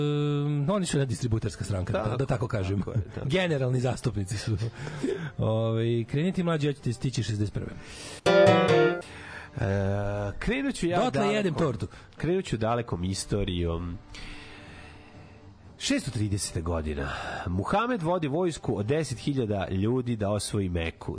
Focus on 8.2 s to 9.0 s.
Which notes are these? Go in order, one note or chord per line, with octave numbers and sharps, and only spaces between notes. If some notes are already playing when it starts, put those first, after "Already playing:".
F3 G3
E3 F#3
D#3 F3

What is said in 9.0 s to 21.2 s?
E, krenut ću ja Dotle jedem tortu. Krenut ću dalekom istorijom. 630. godina. Muhamed vodi vojsku od 10.000 ljudi da osvoji Meku.